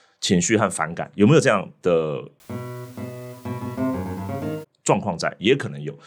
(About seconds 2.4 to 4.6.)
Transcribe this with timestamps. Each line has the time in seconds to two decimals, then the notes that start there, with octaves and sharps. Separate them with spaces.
2.49 B2
2.97 B2
3.45 B2
3.61 B2
3.77 C3
3.93 F#2
4.06 F#2
4.17 G2
4.29 C#3
4.42 D#3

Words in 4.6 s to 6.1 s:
状况在？也可能有。